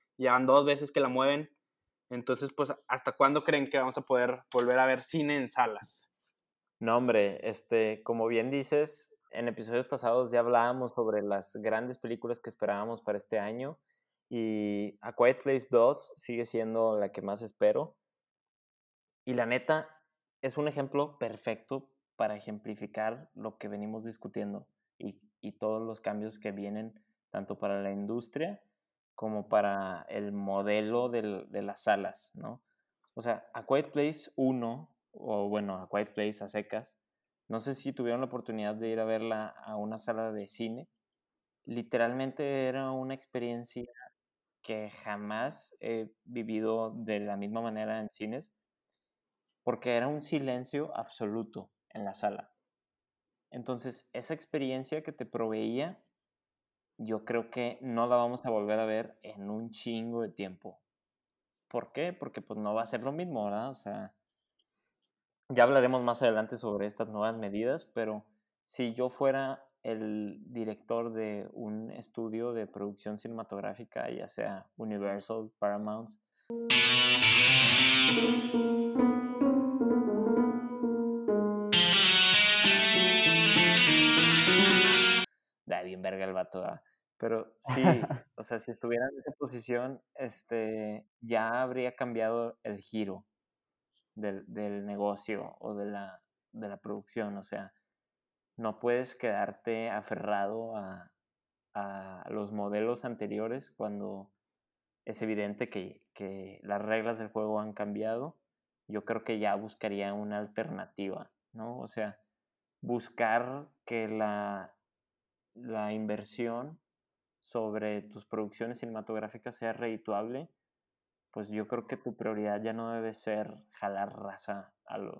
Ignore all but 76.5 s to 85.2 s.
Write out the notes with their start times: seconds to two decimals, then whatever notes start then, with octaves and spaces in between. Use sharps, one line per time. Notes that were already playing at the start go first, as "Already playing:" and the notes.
Already playing: A#3
76.71 B2
77.23 A2
77.32 A#2
77.39 B2
77.47 C3
77.62 A#2
77.69 B2
77.78 C3
78.08 B3
78.17 A#3
78.24 B3
78.54 A#3
78.95 C4
78.99 B3
79.41 C#4
79.46 C4
79.80 A#3
79.90 B3
80.07 G#3
80.16 A3
80.26 A#3
80.37 B3
80.83 A#3
81.28 G#3
81.73 F3
81.93 G3
82.04 F#3
82.34 G#3
82.64 G3 A3
82.95 F#3
83.26 E3
83.46 G#3
83.56 F3 A3
83.76 B3
83.86 D#3 A#3
84.17 E3 B3
84.23 A#3
84.32 A3
84.38 A#3
84.47 F#3 B3
84.58 G3
84.65 A#3
84.69 F#3 B3
84.85 A3
84.92 A#3